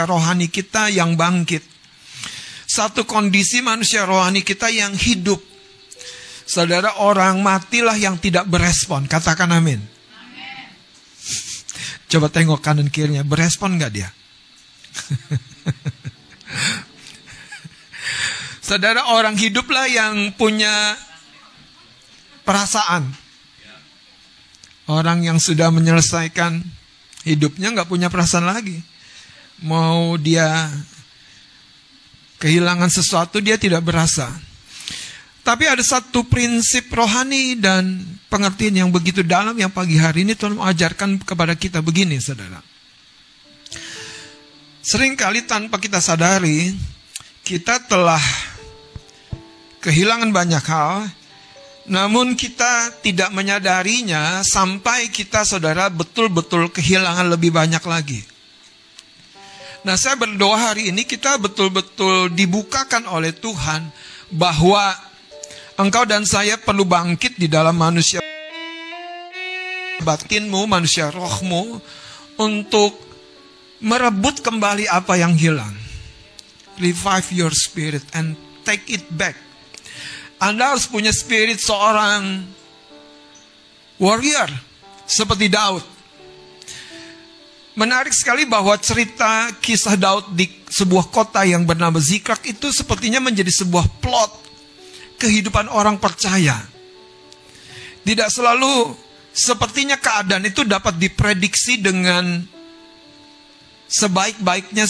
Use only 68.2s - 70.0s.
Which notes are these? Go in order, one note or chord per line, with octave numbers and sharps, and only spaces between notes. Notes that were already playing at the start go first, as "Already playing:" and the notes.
Already playing: D#4
E4
F4
F#4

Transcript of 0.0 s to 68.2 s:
rohani kita yang bangkit. Satu kondisi manusia rohani kita yang hidup. Saudara orang matilah yang tidak berespon. Katakan amin. Coba tengok kanan kirinya, berespon nggak dia? Saudara orang hiduplah yang punya perasaan. Orang yang sudah menyelesaikan hidupnya nggak punya perasaan lagi. Mau dia kehilangan sesuatu dia tidak berasa. Tapi ada satu prinsip rohani dan pengertian yang begitu dalam yang pagi hari ini Tuhan mengajarkan kepada kita begini saudara. Seringkali tanpa kita sadari, kita telah kehilangan banyak hal, namun kita tidak menyadarinya sampai kita saudara betul-betul kehilangan lebih banyak lagi. Nah saya berdoa hari ini kita betul-betul dibukakan oleh Tuhan bahwa engkau dan saya perlu bangkit di dalam manusia